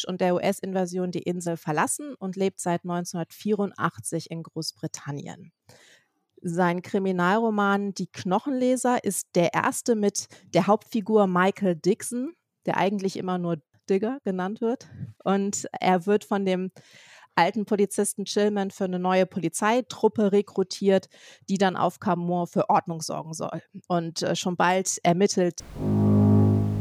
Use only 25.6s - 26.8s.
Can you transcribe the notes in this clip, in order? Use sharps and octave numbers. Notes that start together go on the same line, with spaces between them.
G#1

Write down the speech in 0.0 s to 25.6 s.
und der US-Invasion die Insel verlassen und lebt seit 1984 in Großbritannien. Sein Kriminalroman Die Knochenleser ist der erste mit der Hauptfigur Michael Dixon, der eigentlich immer nur Digger genannt wird. Und er wird von dem alten Polizisten Chillman für eine neue Polizeitruppe rekrutiert, die dann auf Camor für Ordnung sorgen soll. Und äh, schon bald ermittelt